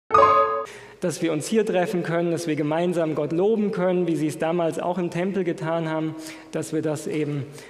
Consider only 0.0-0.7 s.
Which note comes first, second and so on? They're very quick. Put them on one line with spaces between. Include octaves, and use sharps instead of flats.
A4 D#6 C#5 C6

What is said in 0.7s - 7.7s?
dass wir uns hier treffen können, dass wir gemeinsam Gott loben können, wie sie es damals auch im Tempel getan haben, dass wir das eben